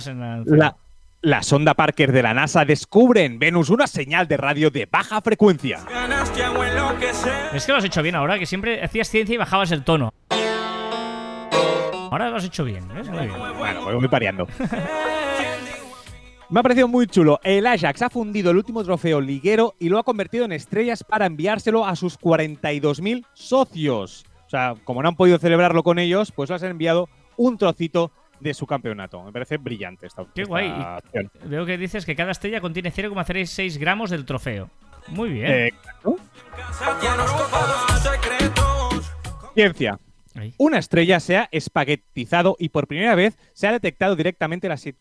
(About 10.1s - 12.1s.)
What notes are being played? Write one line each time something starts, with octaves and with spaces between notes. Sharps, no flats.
A2 F3 A3 F#4
A#3
F2 D#3 E3 A#4 C5 B5
F#3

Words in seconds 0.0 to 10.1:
sí, sé nada. La, la sonda Parker de la NASA descubre en Venus una señal de radio de baja frecuencia. Es que lo has hecho bien ahora, que siempre hacías ciencia y bajabas el tono.